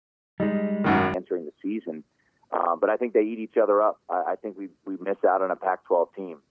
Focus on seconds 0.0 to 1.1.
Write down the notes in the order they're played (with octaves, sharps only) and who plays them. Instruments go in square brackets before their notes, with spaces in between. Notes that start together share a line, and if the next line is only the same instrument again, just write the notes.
[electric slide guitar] G3 G#3 [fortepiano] D#4
[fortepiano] G#1 F#2 D#3